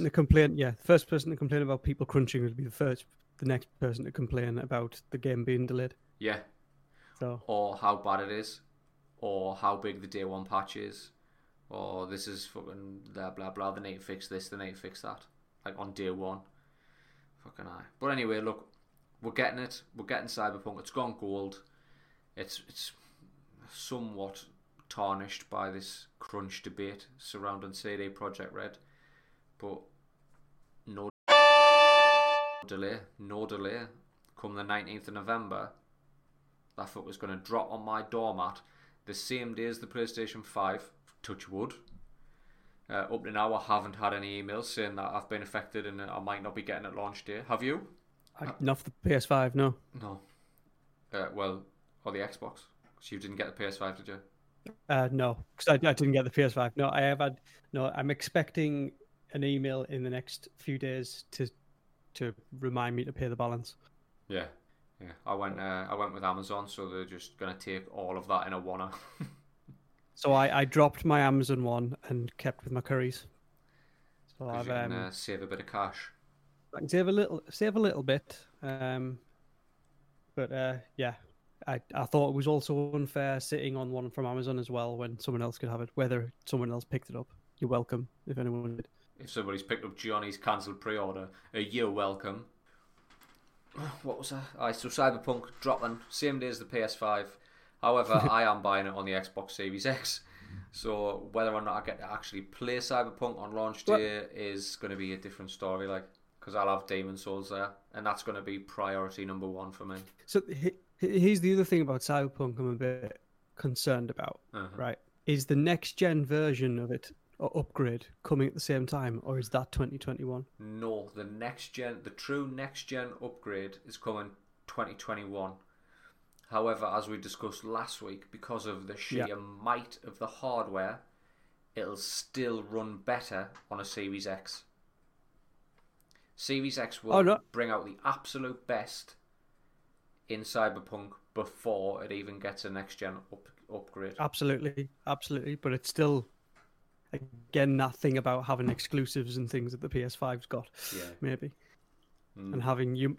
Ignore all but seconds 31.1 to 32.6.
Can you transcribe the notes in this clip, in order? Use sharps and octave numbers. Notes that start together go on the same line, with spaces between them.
D5 A5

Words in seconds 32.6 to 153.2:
delay, no delay. Come the nineteenth of November, that fuck was going to drop on my doormat the same day as the PlayStation Five. Touch wood. Uh, up to now, I haven't had any emails saying that I've been affected and I might not be getting it launch day. Have you? I, not for the PS5, no. No. Uh, well, or the Xbox. So you didn't get the PS5, did you? Uh, no, because I, I didn't get the PS5. No, I have had. No, I'm expecting an email in the next few days to to remind me to pay the balance. Yeah, yeah. I went. Uh, I went with Amazon, so they're just gonna take all of that in a one. So I, I dropped my Amazon one and kept with my curries. So I've can um, uh, save a bit of cash. I can save a little, save a little bit. Um, but uh, yeah, I I thought it was also unfair sitting on one from Amazon as well when someone else could have it. Whether someone else picked it up, you're welcome if anyone did. If somebody's picked up Johnny's cancelled pre-order, uh, you're welcome. What was that? Aye, so Cyberpunk dropping same day as the PS5. However, I am buying it on the Xbox Series X. So whether or not I get to actually play Cyberpunk on launch day is going to be a different story. Like, because I'll have Demon Souls there, and that's going to be priority number one for me. So he, he- here's the other thing about Cyberpunk I'm a bit concerned about. Uh-huh. Right, is the next gen version of it or upgrade coming at the same time, or is that 2021? No, the next gen, the true next gen upgrade is coming 2021. However, as we discussed last week, because of the sheer Yeah. might of the hardware, it'll still run better on a Series X. Series X will Oh, no. bring out the absolute best in Cyberpunk before it even gets a next gen up, upgrade. Absolutely, absolutely. But it's still, again, that thing about having exclusives and things that the PS5's got, Yeah. maybe. Mm. And having you,